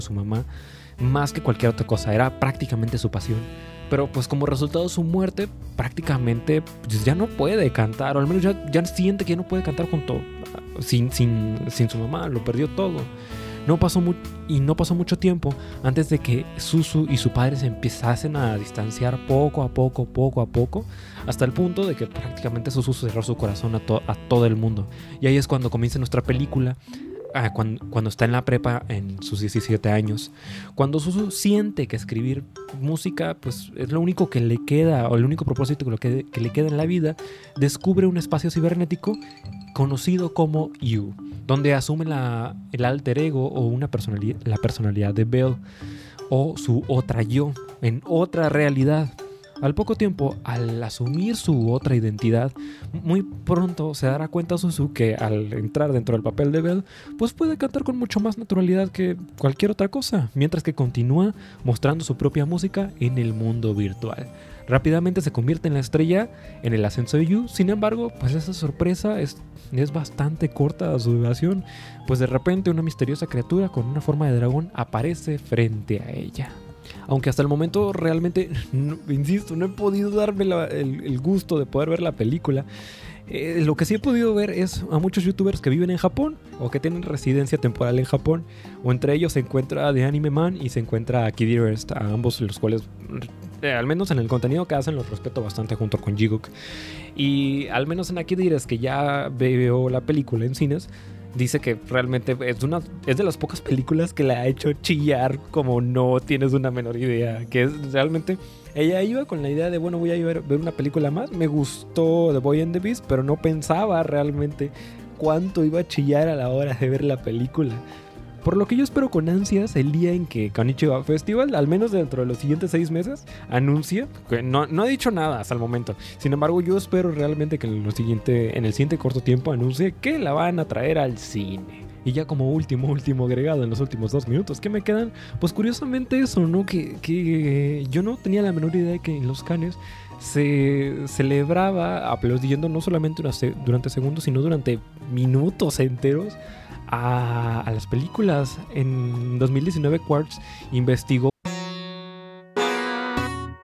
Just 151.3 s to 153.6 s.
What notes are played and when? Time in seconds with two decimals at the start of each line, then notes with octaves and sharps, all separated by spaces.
151.45 F3 F#3
152.57 F#3 A#3 B3 F4 G#4
153.17 E2 A#2 C#4 F#4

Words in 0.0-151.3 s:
a su mamá, más que cualquier otra cosa, era prácticamente su pasión. Pero pues como resultado de su muerte, prácticamente pues, ya no puede cantar, o al menos ya, ya siente que ya no puede cantar junto sin, sin, sin su mamá, lo perdió todo. No pasó y no pasó mucho tiempo antes de que Susu y su padre se empezasen a distanciar poco a poco, poco a poco, hasta el punto de que prácticamente Susu cerró su corazón a, todo el mundo. Y ahí es cuando comienza nuestra película, ah, cuando, está en la prepa en sus 17 años. Cuando Susu siente que escribir música pues es lo único que le queda, o el único propósito que, que le queda en la vida, descubre un espacio cibernético conocido como You, donde asume la, el alter ego o una personalidad, la personalidad de Belle o su otra yo en otra realidad. Al poco tiempo, al asumir su otra identidad, muy pronto se dará cuenta Suzu que al entrar dentro del papel de Belle, pues puede cantar con mucho más naturalidad que cualquier otra cosa, mientras que continúa mostrando su propia música en el mundo virtual. Rápidamente se convierte en la estrella en el ascenso de Yu, sin embargo, pues esa sorpresa es, es bastante corta su duración, pues de repente una misteriosa criatura con una forma de dragón aparece frente a ella. Aunque hasta el momento realmente, insisto, no he podido darme el, gusto de poder ver la película. Eh, lo que sí he podido ver es a muchos youtubers que viven en Japón o que tienen residencia temporal en Japón. O entre ellos se encuentra The Anime Man y se encuentra Kid a ambos los cuales, eh, al menos en el contenido que hacen, los respeto bastante junto con Jiguk. Y al menos en Kid que ya veo la película en cines, dice que realmente es una es de las pocas películas que le ha hecho chillar como no tienes una menor idea, que es realmente ella iba con la idea de bueno, voy a ver, ver una película más, me gustó The Boy and the Beast, pero no pensaba realmente cuánto iba a chillar a la hora de ver la película. Por lo que yo espero con ansias el día en que Konichiwa Festival, al menos dentro de los siguientes seis meses, anuncie, que no, no ha dicho nada hasta el momento. Sin embargo, yo espero realmente que en, en el siguiente corto tiempo anuncie que la van a traer al cine. Y ya como último, último agregado en los últimos dos minutos que me quedan, pues curiosamente eso, ¿no? Que, que yo no tenía la menor idea de que en los canes se celebraba aplaudiendo no solamente durante segundos, sino durante minutos enteros a, las películas. En 2019 Quartz investigó